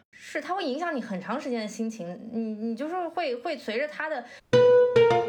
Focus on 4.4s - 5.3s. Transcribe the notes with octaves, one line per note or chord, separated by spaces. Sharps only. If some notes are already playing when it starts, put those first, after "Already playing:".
B4
A#4
F4